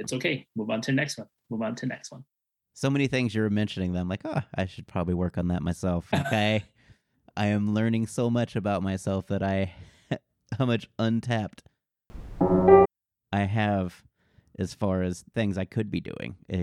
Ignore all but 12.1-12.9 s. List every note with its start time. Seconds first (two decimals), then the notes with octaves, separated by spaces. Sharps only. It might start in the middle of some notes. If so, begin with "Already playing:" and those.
12.41 F#2 F#3
12.68 G4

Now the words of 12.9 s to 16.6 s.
I have as far as things I could be doing.